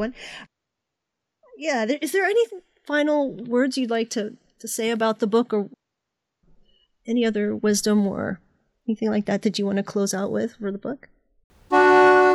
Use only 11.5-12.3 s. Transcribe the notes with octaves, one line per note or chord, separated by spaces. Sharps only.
D4 F#4